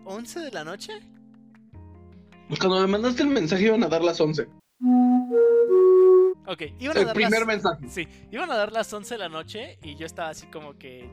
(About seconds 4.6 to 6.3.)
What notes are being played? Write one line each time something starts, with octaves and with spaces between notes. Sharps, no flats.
B3
A#4
F#4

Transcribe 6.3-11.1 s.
Ok, iban a El dar primer las... mensaje. Sí, iban a dar las 11 de la noche y yo estaba así como que,